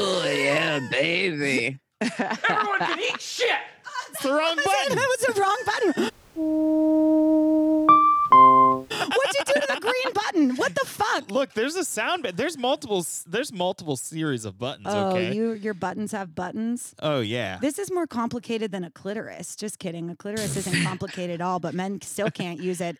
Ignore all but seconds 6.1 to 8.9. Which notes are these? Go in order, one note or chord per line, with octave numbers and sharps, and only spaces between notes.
D#4
D6
C3 C6